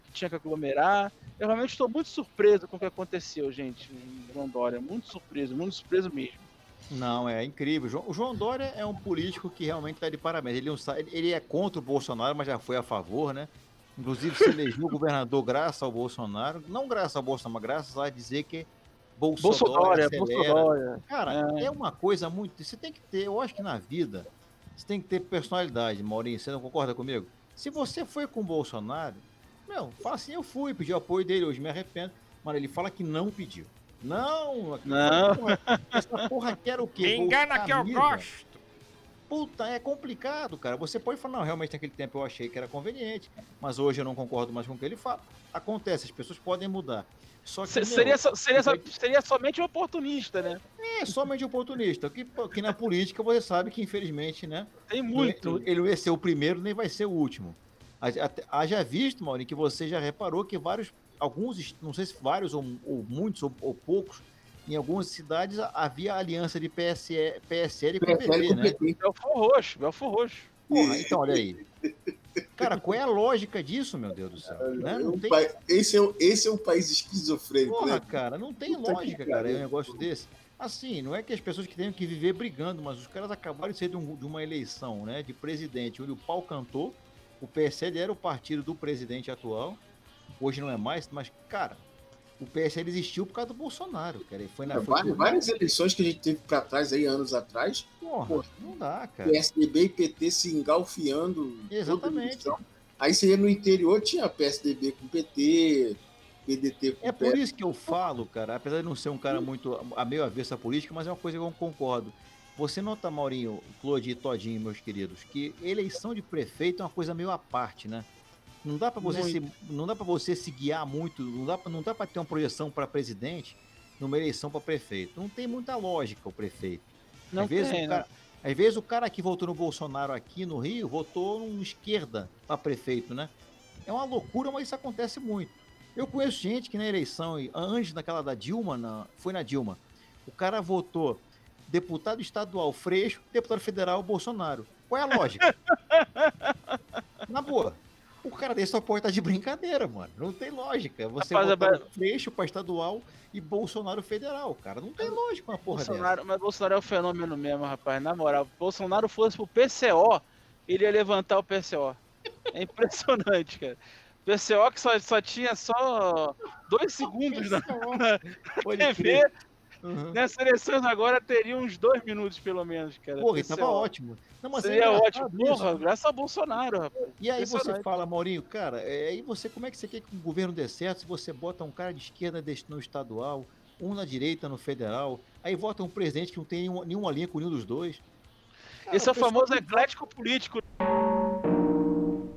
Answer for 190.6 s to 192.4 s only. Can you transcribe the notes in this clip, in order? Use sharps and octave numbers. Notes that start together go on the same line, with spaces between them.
G3 A3 C#5 A5 A#5
F3 F#3 A#3 D4 D#4 A#4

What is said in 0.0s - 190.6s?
o que tinha que aglomerar. Eu realmente estou muito surpreso com o que aconteceu, gente, em João Dória. Muito surpreso, muito surpreso mesmo. Não, é incrível. O João- Dória é um político que realmente está de parabéns. Ele, não sa- ele- ele é contra o Bolsonaro, mas já foi a favor, né? Inclusive se elegeu governador graças ao Bolsonaro. Não graças ao Bolsonaro, mas graças a dizer que Bolsonaro Bolsonaro, acelera. Bolsonaro. Cara, É. é. uma coisa muito. Você tem que ter, eu acho que na vida, você tem que ter personalidade, Maurinho. Você não concorda comigo? Se você foi com o Bolsonaro, meu, fala assim: eu fui, pedi o apoio dele, hoje me arrependo. Mas ele fala que não pediu. Não, Não. porra, essa porra quer o quê? Me engana que eu gosto. Puta, é complicado, cara. Você pode falar, não, realmente naquele tempo eu achei que era conveniente, mas hoje eu não concordo mais com o que ele fala. Acontece, as pessoas podem mudar. Só que Se- meu, Seria, so- seria, vai- seria somente um oportunista, né? é somente oportunista. Que, que na política você sabe que, infelizmente, né? Tem Não é- muito. Ele não ia ser o primeiro, nem vai ser o último. Haja visto, Maurinho, que você já reparou que vários, alguns, não sei se vários ou, ou muitos ou, ou poucos, em algumas cidades havia aliança de PSL e PSL com né? PT. Belfor Roxo, Belfor Roxo. Porra, então olha aí. Cara, qual é a lógica disso, meu Deus do céu? Né? Não Um tem pa- esse, é, esse é um país esquizofrênico, Porra, né? cara, não tem Puta lógica, cara, pariu. um negócio desse. Assim, não é que as pessoas que tenham que viver brigando, mas os caras acabaram de ser de, um- de uma eleição, né, de presidente, onde o pau cantou, o PSL era o partido do presidente atual, hoje não é mais, mas, cara, o PSL existiu por causa do Bolsonaro, cara, foi na... Várias, várias eleições que a gente teve pra trás aí, anos atrás, Porra, Porra. não dá, cara. PSDB e PT se engalfiando. Exatamente. Aí você ia no interior, tinha PSDB com PT, PDT com É por isso que eu falo, cara, apesar de não ser um cara muito a meio avesso à política, mas é uma coisa que eu concordo. Você nota, Maurinho, Claude e Todinho, meus queridos, que eleição de prefeito é uma coisa meio à parte, né? Não dá para você se, não dá para você se guiar muito, não dá pra, não dá para ter uma projeção para presidente numa eleição para prefeito. Não tem muita lógica o prefeito. Não às vezes tem, o né? cara, às vezes o cara que votou no Bolsonaro aqui no Rio votou num esquerda para prefeito, né? É uma loucura, mas isso acontece muito. Eu conheço gente que na eleição, antes daquela da Dilma, na- foi na Dilma, o cara votou deputado estadual Freixo, deputado federal Bolsonaro. Qual é a lógica? na boa. O cara desse só pode estar de brincadeira, mano. Não tem lógica. Você Rapaz, votar mas- no Freixo para estadual e Bolsonaro federal, cara. Não tem lógica uma porra dessa. Bolsonaro, mas Bolsonaro é um fenômeno mesmo, rapaz. Na moral, se Bolsonaro fosse pro PCO, ele ia levantar o PCO. É impressionante, cara. PCO que só, só tinha só dois segundos na Pode TV, crer. Uhum. nessas eleições agora teria uns dois minutos pelo menos, cara. Porra, tava ótimo. Não, mas é Seria engraçado ótimo. Porra, graças ao Bolsonaro, rapaz. E aí você fala, Maurinho, cara, é, aí você, como é que você quer que o governo dê certo se você bota um cara de esquerda no estadual, um na direita no federal, aí vota um presidente que não tem nenhuma, linha com nenhum dos dois? Cara, Esse é o famoso eclético político,